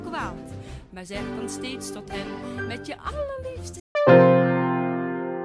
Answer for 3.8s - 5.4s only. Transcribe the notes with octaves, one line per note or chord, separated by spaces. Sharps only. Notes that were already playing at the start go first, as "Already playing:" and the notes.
D5
C3 F3 C4 F4 A#4 C5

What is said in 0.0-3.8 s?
kwaad, maar zeg dan steeds tot hem met je allerliefste